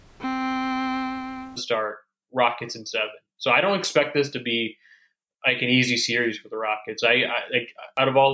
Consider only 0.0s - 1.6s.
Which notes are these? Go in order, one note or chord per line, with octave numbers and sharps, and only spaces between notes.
C4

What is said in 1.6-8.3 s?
start Rockets in seven. So I don't expect this to be like an easy series for the Rockets. I, I like out of all